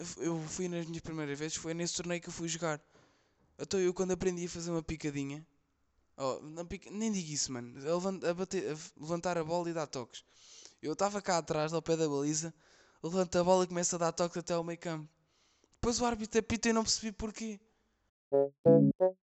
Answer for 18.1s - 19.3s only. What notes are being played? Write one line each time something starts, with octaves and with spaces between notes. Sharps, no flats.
C#3
D3 E3 G#3 C#4
F#3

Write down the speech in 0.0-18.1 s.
eu fui nas minhas primeiras vezes, foi nesse torneio que eu fui jogar. Então eu quando aprendi a fazer uma picadinha. Oh, pica, nem digo isso, mano. A, a, bater, a levantar a bola e dar toques. Eu estava cá atrás, ao pé da baliza, levanta a bola e começa a dar toques até ao meio campo. Depois o árbitro apita e não percebi porquê.